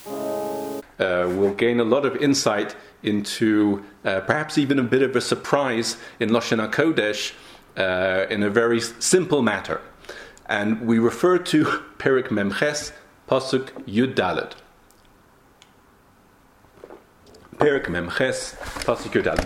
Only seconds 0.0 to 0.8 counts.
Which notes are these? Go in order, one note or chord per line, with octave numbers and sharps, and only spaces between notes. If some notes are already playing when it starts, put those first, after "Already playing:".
A2 C#3 G#3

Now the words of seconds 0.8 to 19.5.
uh, we'll gain a lot of insight into uh, perhaps even a bit of a surprise in Lashon HaKodesh uh, in a very simple matter. And we refer to Perek Memches, Pasuk Yud Dalet. Perek Memches, Pasuk Yud Dalet.